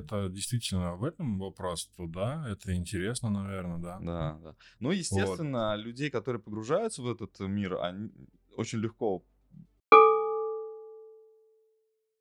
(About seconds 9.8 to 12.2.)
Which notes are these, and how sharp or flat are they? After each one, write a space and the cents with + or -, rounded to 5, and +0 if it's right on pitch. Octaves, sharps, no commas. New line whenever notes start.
A4 +0 G#5 +0 D6 +0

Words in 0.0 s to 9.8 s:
это действительно в этом вопрос, то да, это интересно, наверное, да. Да, да. Ну, естественно, вот. людей, которые погружаются в этот мир, они очень легко